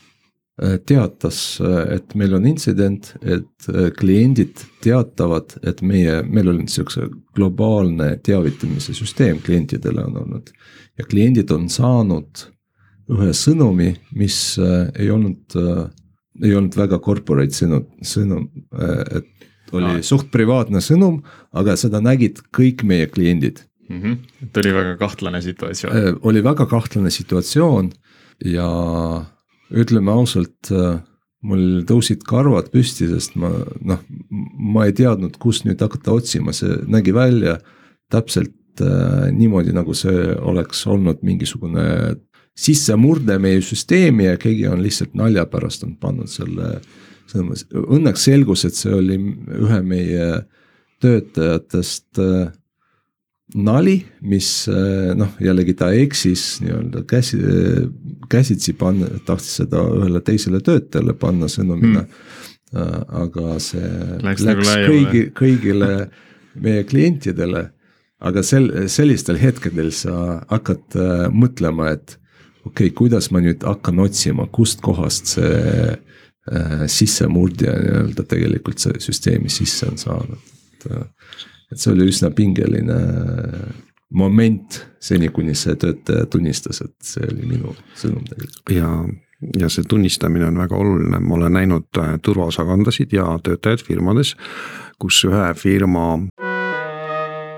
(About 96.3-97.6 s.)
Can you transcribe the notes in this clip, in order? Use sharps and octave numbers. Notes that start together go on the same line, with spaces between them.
F#3 B4
D#3
D#5